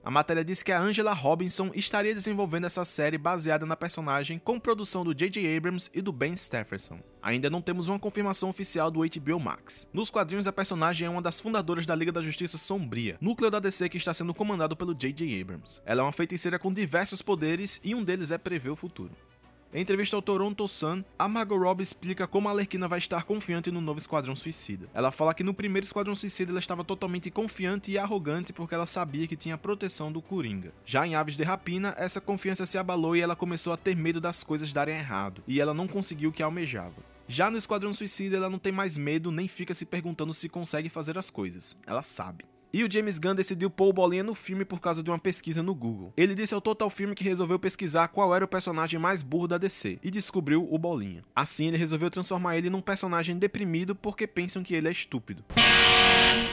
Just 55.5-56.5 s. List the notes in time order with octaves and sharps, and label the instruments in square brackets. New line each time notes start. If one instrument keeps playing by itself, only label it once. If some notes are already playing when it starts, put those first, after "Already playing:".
[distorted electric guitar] A#3 F#4